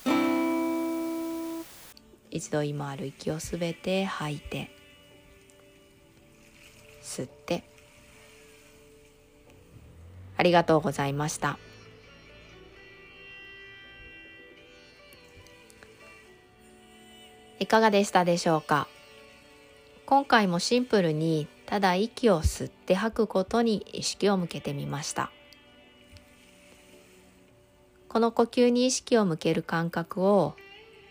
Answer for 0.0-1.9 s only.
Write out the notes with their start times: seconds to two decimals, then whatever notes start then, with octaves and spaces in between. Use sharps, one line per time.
0.06 C4 D4 E4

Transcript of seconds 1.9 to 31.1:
一度今ある息をすべて吐いて吸って。ありがとうございました。いかがでしたでしょうか？今回もシンプルにただ息を吸って吐くことに意識を向けてみました。この呼吸に意識を向ける感覚を